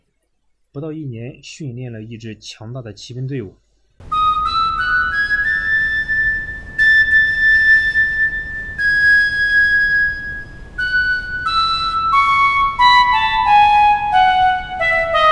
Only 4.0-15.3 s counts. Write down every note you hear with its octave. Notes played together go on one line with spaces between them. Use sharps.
D#6
E6
F#6
G#6
A6
A6
A6
G#6
F#6
E6
C#6
B5
A5
G#5
F#5
E5
D#5